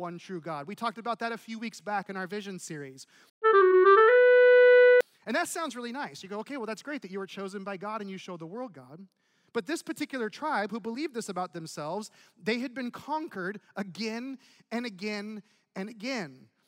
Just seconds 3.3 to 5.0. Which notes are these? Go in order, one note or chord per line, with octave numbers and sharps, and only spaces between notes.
A4
G4
F#4
F#4
G4
A4
B4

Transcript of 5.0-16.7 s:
And that sounds really nice. You go, okay, well, that's great that you were chosen by God and you show the world God. But this particular tribe who believed this about themselves, they had been conquered again and again and again.